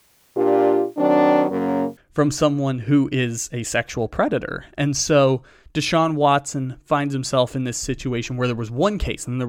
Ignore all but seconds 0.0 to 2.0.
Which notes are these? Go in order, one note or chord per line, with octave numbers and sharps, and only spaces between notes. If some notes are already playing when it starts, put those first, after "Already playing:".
A#2 D4 F4 G4
D#3 F#3 C4 D4
F#2 C#3 F#3 A#3 C#4